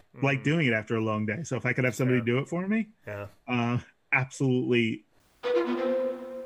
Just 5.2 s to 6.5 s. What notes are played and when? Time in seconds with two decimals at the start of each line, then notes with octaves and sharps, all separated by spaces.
5.44 B4
5.55 F4
5.66 B3
5.77 C5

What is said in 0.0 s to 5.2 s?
like doing it after a long day. So if I could have somebody do it for me, Yeah. uh absolutely